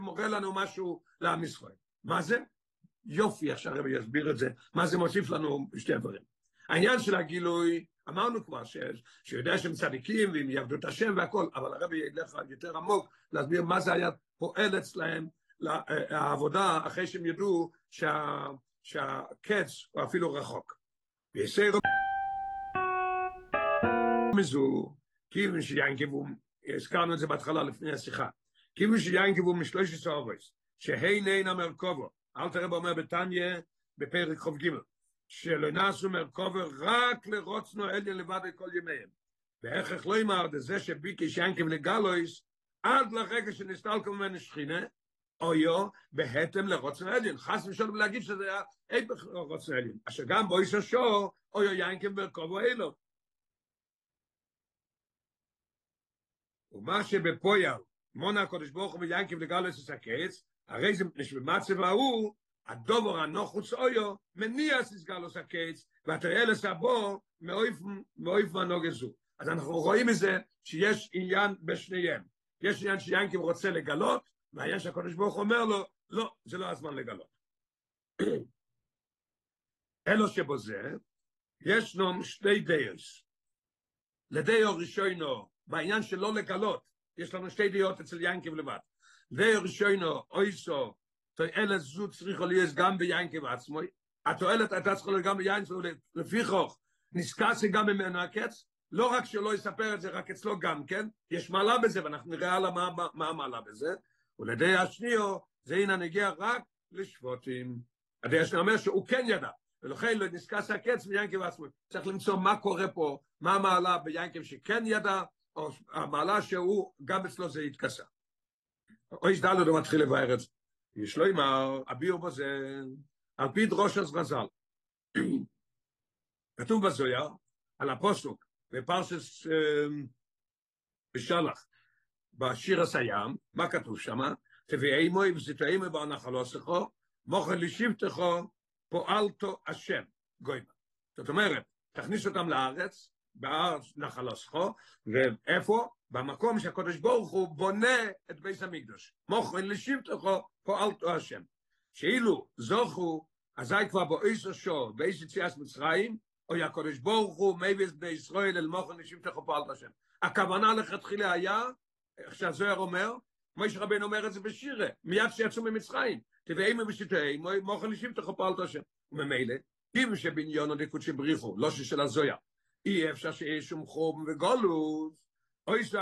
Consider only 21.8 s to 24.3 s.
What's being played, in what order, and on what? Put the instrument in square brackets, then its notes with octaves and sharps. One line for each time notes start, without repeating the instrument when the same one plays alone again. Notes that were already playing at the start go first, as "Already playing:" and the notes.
[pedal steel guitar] G5
F#4
G#4 D5 E5
A#3 F4 B4 F#5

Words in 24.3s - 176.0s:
מזו, כיוון שיינקבו, הזכרנו את זה בהתחלה לפני השיחה, כיוון שיינקבו משלוש עשרה אורס, שהן אין המרכובו, אל תראה אומר בתניא בפרק חוב ג' שלא נעשו מרכובר רק לרוצנו אליה לבד את כל ימיהם. ואיך לא אמר זה שביקי שיינקים לגלויס, עד לרגע שנסתלקו ממנו שכינה, אויו בהתאם לרוצנו אליין. חס ושלום להגיד שזה היה איפך לרוצנו אליין. אשר גם בו איש השור, אויו יינקים ברכובו אלו. ומה שבפויל, מונה הקודש ברוך הוא ויינקים לגלויס את הקץ, הרי זה במצב ההוא, הדובר הנוחוץ אויו, מניע סיסגל עושה קץ, והתראה לסבו מאויף מהנוגזו. אז אנחנו רואים מזה שיש עניין בשניהם. יש עניין שיינקים רוצה לגלות, והעניין שהקדוש ברוך אומר לו, לא, זה לא הזמן לגלות. אלו שבו זה, יש לנו שתי דייס. לדיו ראשונו, בעניין של לא לגלות, יש לנו שתי דעות אצל ינקים לבד. דיו ראשונו, אויסו, תועלת זו צריכה להיות גם ביינקב עצמו, התועלת הייתה צריכה להיות גם ביינקב, לפיכוך נזכס גם ממנו הקץ, לא רק שלא יספר את זה רק אצלו גם כן, יש מעלה בזה, ואנחנו נראה הלאה מה, מה המעלה בזה, ולדי השניו, זה הנה נגיע רק לשבוטים. הדי השניו אומר שהוא כן ידע, ולכן לא נזכס הקץ ביינקב עצמו. צריך למצוא מה קורה פה, מה המעלה ביינקב שכן ידע, או המעלה שהוא, גם אצלו זה התכסה. אוי שדלו הוא מתחיל לבאר את זה. יש לו אמר, אביר בזה, על פי דרוש אז גזל. כתוב בזויה, על הפוסוק, בפרשס בשלח, בשיר הסיים, מה כתוב שם? תביאי מוי וזיתאי מבוא נחלוסכו, מוכן לשבטכו, פועלתו השם, גוימה. זאת אומרת, תכניס אותם לארץ, בארץ נחלוסכו, ואיפה? במקום שהקדוש ברוך הוא בונה את בית המקדוש. מוכן לשבטכו, פועלתו השם. שאילו זוכו, אזי כבר באיסו שור, באיס יציאס מצרים, או יקודש ברוך הוא מביס בישראל אל מוכן לשבטכו פועלתו השם. הכוונה לכתחילה היה, איך שהזוהר אומר, מויש רבן אומר את זה בשירה, מיד שיצאו ממצרים, תביאי מבשיטי, מוכן אישים תחופל את השם. וממילא, אם שבניון הדיקות שבריחו, לא ששל הזויה, אי אפשר שיהיה שום חום וגולוס, אוי זה